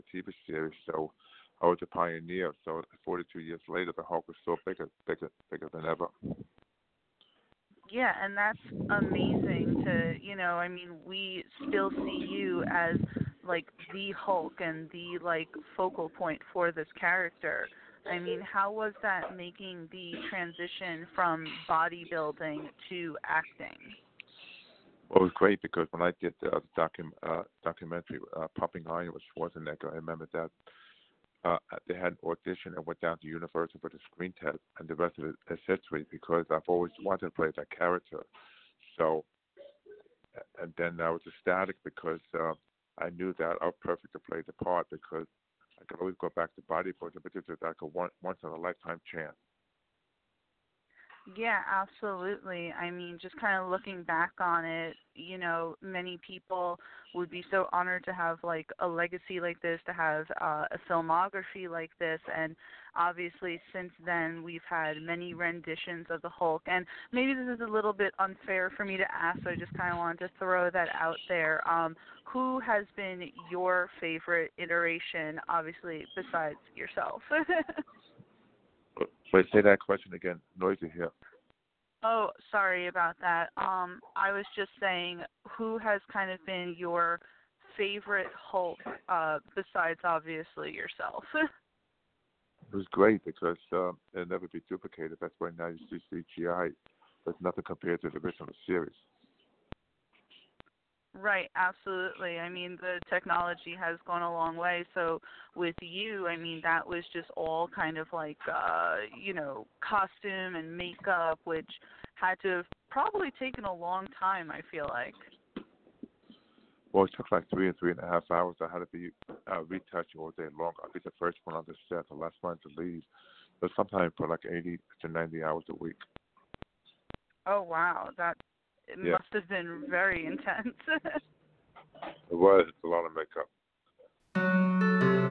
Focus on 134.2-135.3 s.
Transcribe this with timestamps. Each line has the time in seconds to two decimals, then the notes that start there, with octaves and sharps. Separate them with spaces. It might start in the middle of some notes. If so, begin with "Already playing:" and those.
134.35 F#3
134.81 A4
135.01 C3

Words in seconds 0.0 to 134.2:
the TV series, so I was a pioneer. So 42 years later, the Hulk was still bigger, bigger, bigger than ever. Yeah, and that's amazing to, you know, I mean, we still see you as like the Hulk and the like focal point for this character. I mean, how was that making the transition from bodybuilding to acting? Well, it was great because when I did the docu- uh, documentary uh, Pumping Iron with Schwarzenegger, I remember that uh, they had an audition and went down to Universal for the screen test, and the rest of it is history because I've always wanted to play that character. So, and then I was ecstatic because uh, I knew that I was perfect to play the part because I could always go back to bodybuilding, but is like a one, once in a lifetime chance. Yeah, absolutely. I mean, just kind of looking back on it, you know, many people would be so honored to have like a legacy like this, to have uh, a filmography like this, and obviously since then we've had many renditions of the Hulk. And maybe this is a little bit unfair for me to ask, so I just kind of wanted to throw that out there. Um, who has been your favorite iteration, obviously besides yourself? Wait, say that question again. Noisy here. Oh, sorry about that. Um, I was just saying, who has kind of been your favorite Hulk, uh, besides obviously yourself? It was great because um, it'll never be duplicated. That's why now you see CGI. There's nothing compared to the original series. Right, absolutely. I mean, the technology has gone a long way. So with you, I mean, that was just all kind of like, uh, you know, costume and makeup, which had to have probably taken a long time. I feel like. Well, it took like three and three and a half hours. I had to be uh, retouched all day long. I'll be the first one on the set, the last one to leave. But sometimes for like 80 to 90 hours a week. Oh wow, that it must have been very intense. It was. It's a lot of makeup.